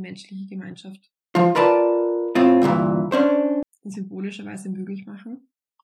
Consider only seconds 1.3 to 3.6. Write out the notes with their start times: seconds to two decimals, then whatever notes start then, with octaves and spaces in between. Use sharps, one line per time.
1.35 F3 F4
1.55 F4 A#4 B4 D5 A5
2.35 A2 C4 F4
2.62 D2 G2 A#2 E3
3.12 C#4 D4 C5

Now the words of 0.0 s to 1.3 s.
menschliche Gemeinschaft